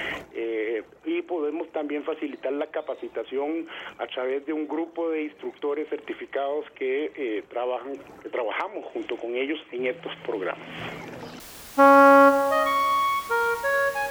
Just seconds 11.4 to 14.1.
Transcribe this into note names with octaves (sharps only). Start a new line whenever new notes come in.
C#4
D#5
C#6
A#4
C#5
G#5